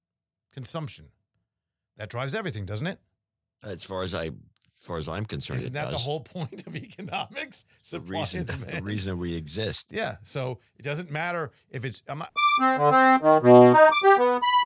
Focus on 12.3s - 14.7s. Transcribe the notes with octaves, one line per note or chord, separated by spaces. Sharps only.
D6
C4
D3
C4
D#3
B2
D#4
D6
G4
B3
B5